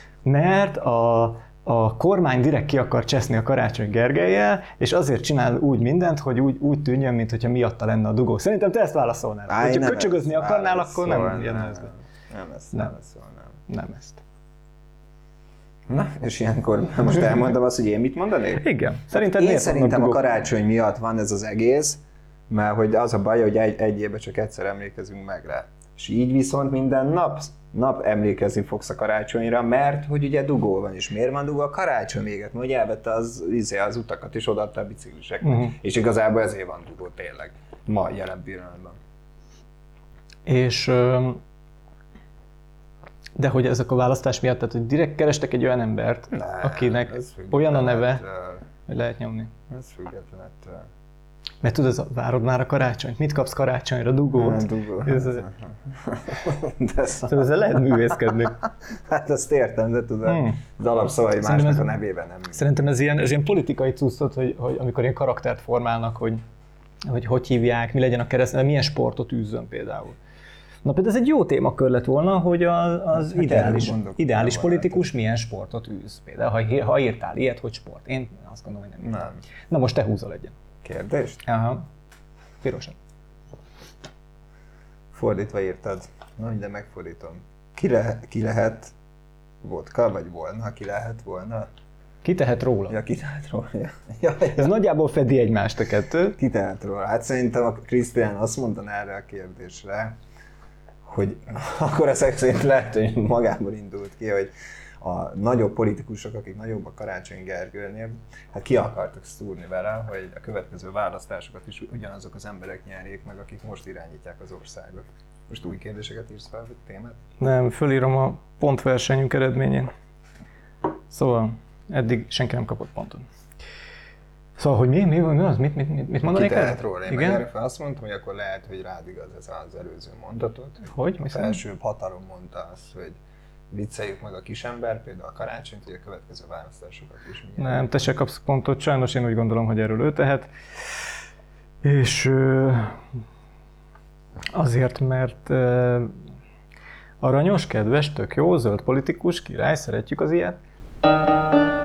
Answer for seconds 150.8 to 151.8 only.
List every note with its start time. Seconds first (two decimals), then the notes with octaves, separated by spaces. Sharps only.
151.04 D#3 D5
151.27 D#3
151.52 D4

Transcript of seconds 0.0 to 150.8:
Mert a, a kormány direkt ki akar cseszni a Karácsony Gergelyel, és azért csinál úgy mindent, hogy úgy, úgy tűnjön, mintha miatta lenne a dugó. Szerintem te ezt válaszolnál. Á, én Hogyha köcsögözni akarnál, akkor nem válaszolnám. jellemezve. Nem ezt Nem. válaszolnám. Nem ezt. Na, és ilyenkor most elmondom azt, hogy én mit mondanék? Igen. Szerinted Én miért vannak szerintem a karácsony miatt van ez az egész, mert hogy az a baj, hogy egy, egy évben csak egyszer emlékezünk meg rá. És így viszont minden nap, nap emlékezni fogsz a karácsonyra, mert hogy ugye dugó van, és miért van dugó a karácsony? Mert ugye elvette az, izé, az utakat, és odaadta a bicikliseknek. Uh-huh. És igazából ezért van dugó tényleg. Ma, jelen pillanatban. És de hogy ezek a választás miatt, tehát hogy direkt kerestek egy olyan embert, Nem, akinek olyan a neve, hogy lehet nyomni. Ez független ettől. Mert tudod, várod már a karácsonyt? Mit kapsz karácsonyra? Dugót? Nem, dugó. Ez, De szóval ezzel lehet művészkedni. hát azt értem, de tudod, Hmm. az alapszavai másnak ez- a nevében nem. Szerintem ez ilyen, ez ilyen politikai cuccot, hogy, hogy amikor ilyen karaktert formálnak, hogy, hogy hogy hívják, mi legyen a kereszt, milyen sportot űzzön például. Na például ez egy jó témakör lett volna, hogy az, az Hát ideális, gondolkodtam ideális volna. politikus milyen sportot űz. Például, ha, ha írtál ilyet, hogy sport. Én azt gondolom, hogy nem. írtál. Nem. Na most te húzol egyen. Kérdést? Aha. Pirosan. Fordítva írtad. Na, de megfordítom. Ki, le, ki lehet vodka, vagy volna, ki lehet volna? Ki tehet róla? Ja, ki tehet róla? Ja, ja, Ez nagyjából fedi egymást a kettő. Ki tehet róla? Hát szerintem a Krisztián azt mondta erre a kérdésre, hogy akkor ezek szerint lehet, hogy magából indult ki, hogy a nagyobb politikusok, akik nagyobb a Karácsony Gergőnél, hát ki akartak szúrni vele, hogy a következő választásokat is ugyanazok az emberek nyerjék meg, akik most irányítják az országot. Most új kérdéseket írsz fel, vagy témát? Nem, fölírom a pontversenyünk eredményén. Szóval eddig senki nem kapott pontot. Szóval, hogy mi, mi, mi az? Mit, mit, mit, mit mondanék erre? róla? Én Igen? fel azt mondtam, hogy akkor lehet, hogy rád igaz ez az előző mondatot. Hogy? A felsőbb hatalom mondta azt, hogy vicceljük meg a kisember, például a karácsonyt, hogy a következő választásokat is mi Nem, te se kapsz pontot, sajnos én úgy gondolom, hogy erről ő tehet. És azért, mert aranyos, kedves, tök jó, zöld politikus, király, szeretjük az ilyet.